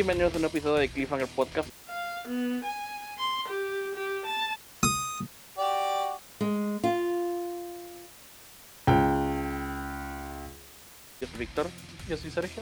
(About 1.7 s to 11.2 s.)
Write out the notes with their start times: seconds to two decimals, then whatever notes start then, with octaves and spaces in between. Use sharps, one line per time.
1.89 F5
2.27 B3
2.64 G#5
3.18 C6
3.48 G4
3.95 G4
4.26 A5
4.83 D#6
5.58 F#4 G4 D5
6.41 G#3
6.84 F4
8.87 C#2 G5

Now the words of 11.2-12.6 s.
Yo soy Víctor. Yo soy Sergio.